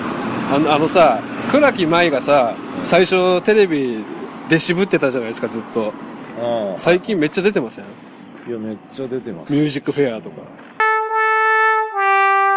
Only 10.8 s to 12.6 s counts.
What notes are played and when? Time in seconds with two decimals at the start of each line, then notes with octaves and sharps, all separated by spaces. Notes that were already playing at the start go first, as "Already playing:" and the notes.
Already playing: A4
11.09 A4
11.94 G4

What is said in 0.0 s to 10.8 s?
あのあのさ、倉木舞がさ、最初テレビで渋ってたじゃないですか、ずっと。うん最近めっちゃ出てません？いやめっちゃ出てますミュージックフェアとか。